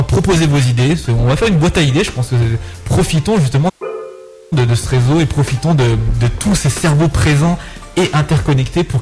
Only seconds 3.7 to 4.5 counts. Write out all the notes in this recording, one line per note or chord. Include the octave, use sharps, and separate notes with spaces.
F#4 A4 A#4 C5